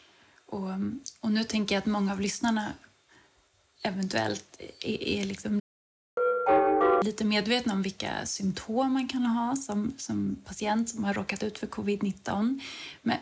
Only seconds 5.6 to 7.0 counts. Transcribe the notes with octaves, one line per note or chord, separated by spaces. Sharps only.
B4
D#4 G4 A4 C#5 G5 A5
F#4 G4 B4 F5 D6